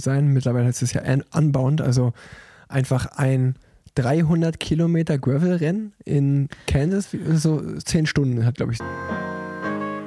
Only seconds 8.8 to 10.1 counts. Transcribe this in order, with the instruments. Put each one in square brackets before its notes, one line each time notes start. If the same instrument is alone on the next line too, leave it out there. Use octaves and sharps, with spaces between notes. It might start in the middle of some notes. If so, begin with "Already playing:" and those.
Already playing: [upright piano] F#1 F2 C#3 F3 A#3 [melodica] C5
[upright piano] F#2 D#3 F#3 A#3 D#4
[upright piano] G#2 D#3 G#3 [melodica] C#5
[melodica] C#5